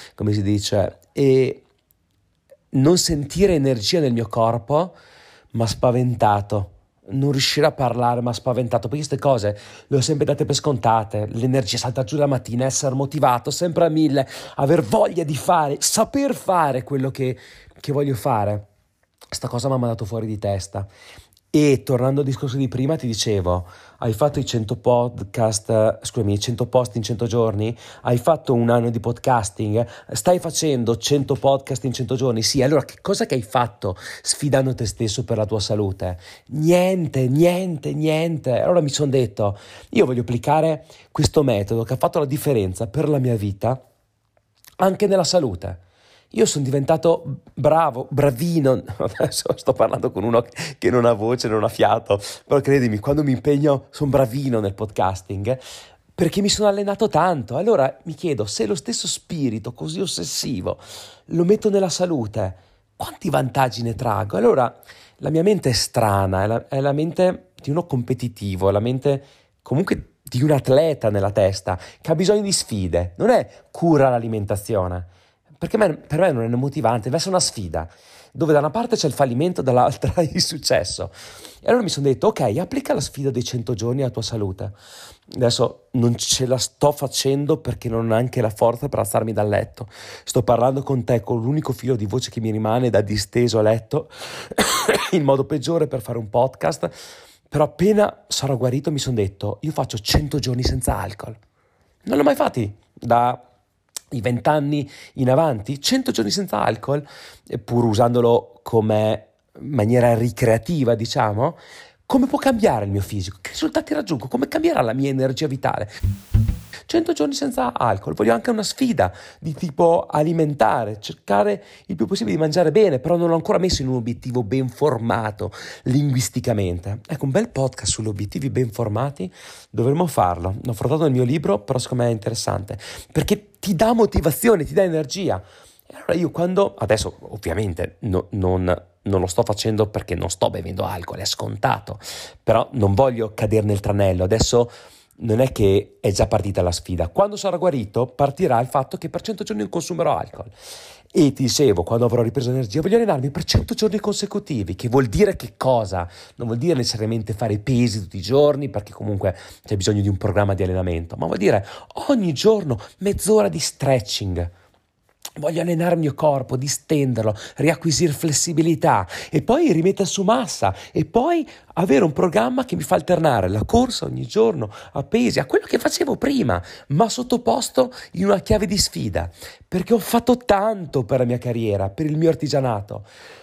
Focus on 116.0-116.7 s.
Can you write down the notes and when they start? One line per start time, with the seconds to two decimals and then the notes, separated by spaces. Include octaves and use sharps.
116.03 G2
116.34 A2
116.48 E3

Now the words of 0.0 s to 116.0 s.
Come si dice. E non sentire energia nel mio corpo mi ha spaventato non riuscire a parlare, mi ha spaventato, perché queste cose le ho sempre date per scontate, l'energia salta giù la mattina, essere motivato, sempre a mille, aver voglia di fare, saper fare quello che, che voglio fare. Questa cosa mi ha mandato fuori di testa e tornando al discorso di prima, ti dicevo, hai fatto i 100 podcast, scusami, 100 post in 100 giorni? Hai fatto un anno di podcasting? Stai facendo 100 podcast in 100 giorni? Sì, allora che cosa che hai fatto sfidando te stesso per la tua salute? Niente, niente, niente. Allora mi sono detto, io voglio applicare questo metodo che ha fatto la differenza per la mia vita anche nella salute. Io sono diventato bravo, bravino, adesso sto parlando con uno che non ha voce, non ha fiato, però credimi, quando mi impegno sono bravino nel podcasting perché mi sono allenato tanto. Allora mi chiedo, se lo stesso spirito così ossessivo lo metto nella salute, quanti vantaggi ne traggo? Allora la mia mente è strana, è la, è la mente di uno competitivo, è la mente comunque di un atleta nella testa che ha bisogno di sfide, non è cura l'alimentazione perché per me non è motivante, deve essere una sfida, dove da una parte c'è il fallimento, dall'altra il successo. E allora mi sono detto, ok, applica la sfida dei 100 giorni alla tua salute. Adesso non ce la sto facendo perché non ho neanche la forza per alzarmi dal letto. Sto parlando con te con l'unico filo di voce che mi rimane da disteso a letto, in modo peggiore per fare un podcast. Però appena sarò guarito mi sono detto, io faccio 100 giorni senza alcol. Non l'ho mai fatti da i vent'anni in avanti, 100 giorni senza alcol, pur usandolo come maniera ricreativa, diciamo, come può cambiare il mio fisico? Che risultati raggiungo? Come cambierà la mia energia vitale?